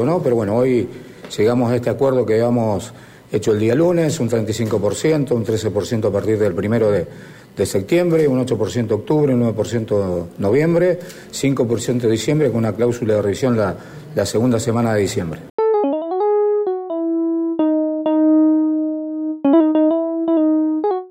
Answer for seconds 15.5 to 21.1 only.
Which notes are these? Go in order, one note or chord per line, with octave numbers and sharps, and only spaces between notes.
A4
G#4
C#4
D#4
E4
F#4
G#4
F#4
E4
D#4
D#4
C#4
E4
D#4
D#4
E4
E4
D#4
G#4
F#4